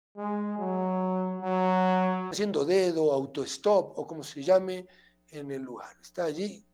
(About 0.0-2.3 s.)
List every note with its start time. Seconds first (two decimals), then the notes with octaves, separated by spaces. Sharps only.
0.16 G#3
0.58 F#3
1.41 F#3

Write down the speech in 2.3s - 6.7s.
haciendo dedo, autostop o como se llame en el lugar. Está allí